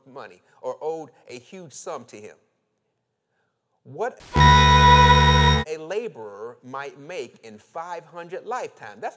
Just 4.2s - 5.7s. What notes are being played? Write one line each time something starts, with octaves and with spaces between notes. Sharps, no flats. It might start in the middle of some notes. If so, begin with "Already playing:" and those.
D2 B4 A#6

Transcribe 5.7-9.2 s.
a laborer might make in 500 lifetimes, that's